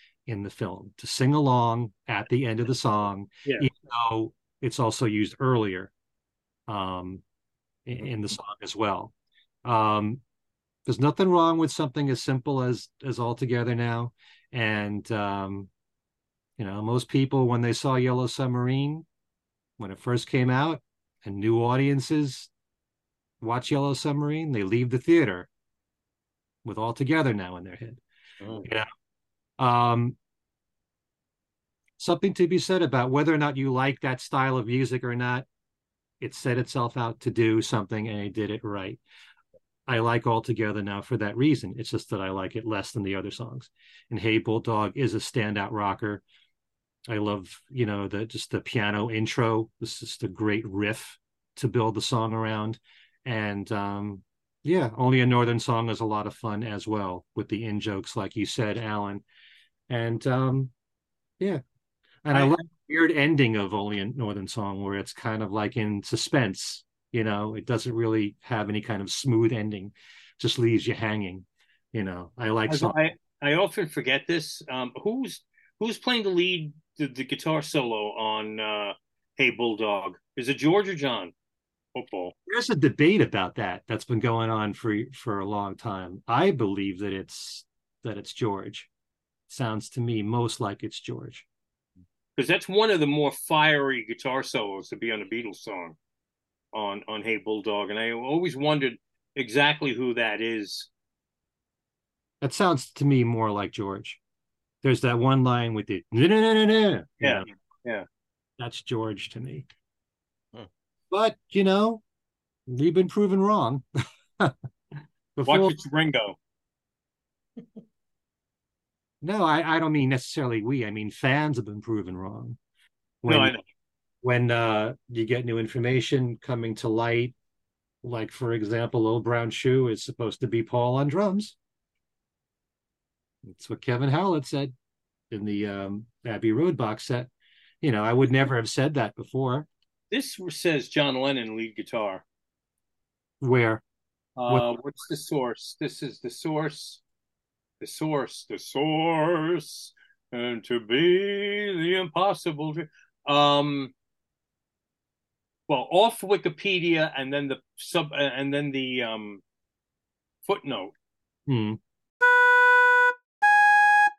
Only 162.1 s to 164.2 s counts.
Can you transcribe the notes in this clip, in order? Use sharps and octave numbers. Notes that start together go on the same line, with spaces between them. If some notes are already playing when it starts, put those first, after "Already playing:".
B4
G#5